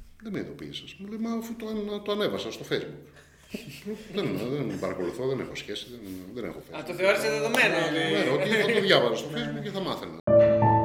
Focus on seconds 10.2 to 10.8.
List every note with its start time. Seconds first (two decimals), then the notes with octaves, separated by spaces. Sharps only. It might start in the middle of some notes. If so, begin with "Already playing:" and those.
10.27 A2 D5
10.62 A2 A5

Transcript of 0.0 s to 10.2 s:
δεν με ειδοποίησες. Μου λέει, μα αφού το, ανα- το ανέβασα στο facebook. Του λέω, δεν, δεν παρακολουθώ, δεν έχω σχέση, δεν, δεν έχω Α, facebook. το θεώρησε δεδομένο. ότι- Ναι, ότι θα το διάβαζα στο facebook και θα μάθαινα.